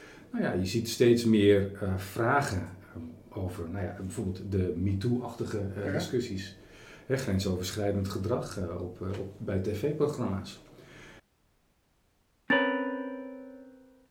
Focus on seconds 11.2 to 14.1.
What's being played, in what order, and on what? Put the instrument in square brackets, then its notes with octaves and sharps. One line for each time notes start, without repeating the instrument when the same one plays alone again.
[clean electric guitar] C4 A#4 B4 [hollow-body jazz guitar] C#4 A#5 [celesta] C#5 A6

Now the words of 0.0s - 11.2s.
Nou ja, je ziet steeds meer vragen over nou ja, bijvoorbeeld de MeToo-achtige discussies. Hè, grensoverschrijdend gedrag op, op, bij tv-programma's.